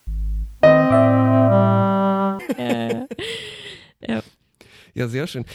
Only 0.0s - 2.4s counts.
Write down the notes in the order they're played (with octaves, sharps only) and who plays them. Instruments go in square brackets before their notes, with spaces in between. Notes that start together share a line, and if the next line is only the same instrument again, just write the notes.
[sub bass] G#1
[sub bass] D#3 [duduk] C4 [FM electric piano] B4 [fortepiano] D#5
[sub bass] A2 [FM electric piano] D5 E5 D6
[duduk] G3